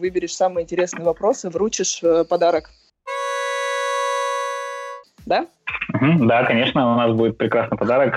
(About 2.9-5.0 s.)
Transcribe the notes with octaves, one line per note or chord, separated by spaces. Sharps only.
B4 C#5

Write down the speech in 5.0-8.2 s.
Да? да, конечно, у нас будет прекрасный подарок.